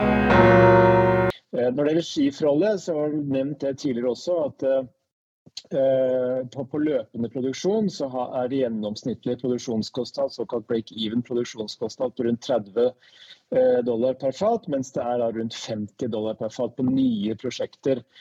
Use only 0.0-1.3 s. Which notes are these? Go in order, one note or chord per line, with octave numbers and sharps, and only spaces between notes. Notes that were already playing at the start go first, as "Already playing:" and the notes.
Already playing: C#2 B2 G#3 F#5
A#2 F#3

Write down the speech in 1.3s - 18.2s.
Eh, når det gjelder skiforholdet, så var det nevnt det tidligere også at på, på, løpende produksjon så er det gjennomsnittlig produksjonskostnad, såkalt break-even produksjonskostnad, på rundt 30 dollar per fat, mens det er rundt 50 dollar per fat på nye prosjekter